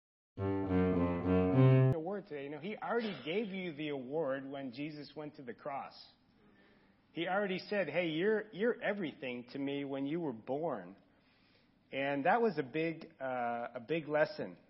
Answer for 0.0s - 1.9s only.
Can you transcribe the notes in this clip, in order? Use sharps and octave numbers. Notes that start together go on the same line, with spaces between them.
G2
F#2
F2
F#2
C3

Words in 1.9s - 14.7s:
award today. You know, He already gave you the award when Jesus went to the cross. He already said, hey, you're, you're everything to me when you were born. And that was a big, uh, a big lesson